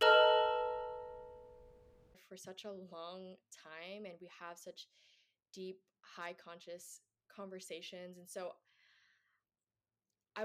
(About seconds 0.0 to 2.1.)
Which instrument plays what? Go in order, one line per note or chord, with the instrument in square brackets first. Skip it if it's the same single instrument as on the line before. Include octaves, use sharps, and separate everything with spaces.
[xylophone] A4 B4 D#5 A5 A#5 F6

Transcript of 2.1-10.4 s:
for such a long time and we have such deep, high conscious conversations. And so I